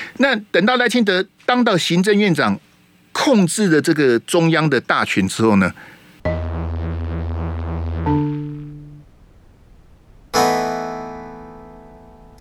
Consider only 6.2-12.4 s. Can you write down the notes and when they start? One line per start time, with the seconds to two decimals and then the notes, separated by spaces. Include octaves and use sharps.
6.25 E2 D#5
8.06 D3 D4
10.34 E3 A3 B3 D#4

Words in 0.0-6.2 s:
那等到赖清德当到行政院长，控制了这个中央的大权之后呢？